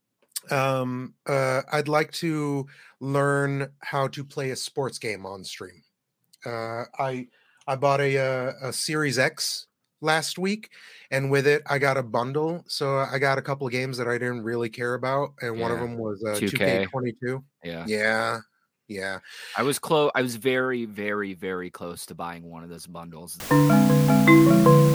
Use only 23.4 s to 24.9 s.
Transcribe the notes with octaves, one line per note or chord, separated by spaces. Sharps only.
D3 D4
G#3 C4
D3
G#3 C4
D3 E4
F3 G#3
D3